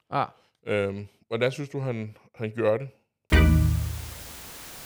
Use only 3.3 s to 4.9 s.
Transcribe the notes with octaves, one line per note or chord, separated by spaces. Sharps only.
A1 D#2 D#4 B5 D6 F#6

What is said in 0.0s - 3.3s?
Ah. Øhm, hvordan synes du, han, han gør det?